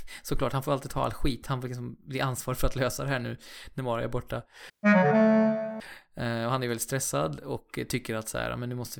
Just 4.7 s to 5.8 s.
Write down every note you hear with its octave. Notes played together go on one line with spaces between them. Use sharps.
G#3
F#3
D3
A3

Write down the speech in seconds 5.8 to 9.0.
Eh, och han är väldigt stressad och tycker att så här, "Ja, men nu måste